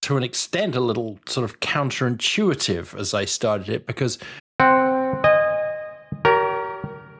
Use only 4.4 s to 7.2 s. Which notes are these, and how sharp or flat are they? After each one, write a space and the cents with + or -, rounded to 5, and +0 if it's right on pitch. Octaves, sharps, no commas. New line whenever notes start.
C4 +0 F#5 +0
D#5 -15 G#5 -25
G4 -35 A#4 +0 C#5 +30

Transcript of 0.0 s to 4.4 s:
to an extent a little sort of counterintuitive as I started it because